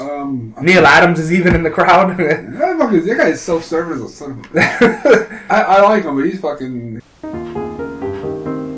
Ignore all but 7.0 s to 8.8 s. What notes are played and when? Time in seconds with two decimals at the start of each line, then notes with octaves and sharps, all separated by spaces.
7.23 D#4
7.33 D#2 F4
7.55 D#2 G#4
7.78 C#3 A#4
8.02 G2 G4
8.23 D#3 G4
8.46 D#3 C4